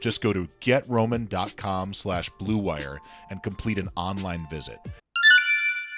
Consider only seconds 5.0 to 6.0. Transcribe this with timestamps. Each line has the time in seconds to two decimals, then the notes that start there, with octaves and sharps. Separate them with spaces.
5.16 F6
5.23 A6
5.30 F#6
5.38 D7